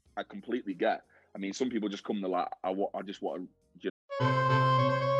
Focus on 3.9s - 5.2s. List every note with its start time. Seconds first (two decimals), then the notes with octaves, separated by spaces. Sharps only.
4.11 C#5
4.20 C3 A4 C5
4.49 C3 A4 C5
4.78 C3 C#5
4.89 C5
5.01 C#5